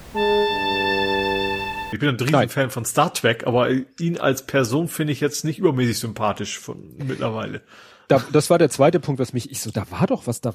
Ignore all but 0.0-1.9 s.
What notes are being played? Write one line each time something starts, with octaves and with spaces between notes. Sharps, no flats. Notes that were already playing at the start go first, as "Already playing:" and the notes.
G#3 A5
G2